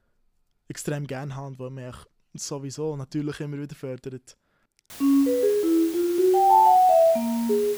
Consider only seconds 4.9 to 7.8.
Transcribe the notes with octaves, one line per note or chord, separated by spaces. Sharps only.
C#4
B4
G#4
E4
F4
F#4
G5
A5
F#5
E5
A#3
G#4